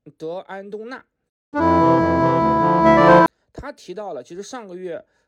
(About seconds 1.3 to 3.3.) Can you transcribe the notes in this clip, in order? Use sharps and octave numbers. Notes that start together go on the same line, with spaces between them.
D4
F2 E4
C3 E3
F2
C3 E3
D2
D3 F3
D2
E5
D3 F3 D5
C5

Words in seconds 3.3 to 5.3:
他提到了，其实上个月，